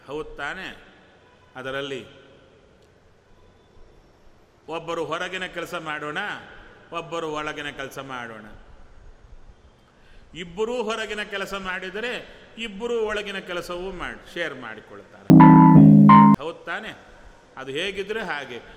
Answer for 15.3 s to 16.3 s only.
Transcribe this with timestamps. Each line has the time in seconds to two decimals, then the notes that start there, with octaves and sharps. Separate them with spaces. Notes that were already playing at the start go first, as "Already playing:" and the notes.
Already playing: E3 G3 C4 D#4
15.40 A5 B5
15.75 D#3 G#3 C#4
16.09 A#5 C6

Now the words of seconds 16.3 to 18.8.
ಹೌದು ತಾನೆ? ಅದು ಹೇಗಿದ್ರೆ ಹಾಗೆ.